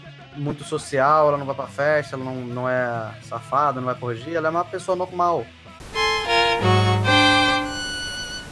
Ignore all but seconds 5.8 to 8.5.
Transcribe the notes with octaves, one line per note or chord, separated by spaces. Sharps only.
A4 G#5 C6
F4 A#4 G#5
G#2 F#3 F#4 C#6
D4 C5 G5 D6
F#6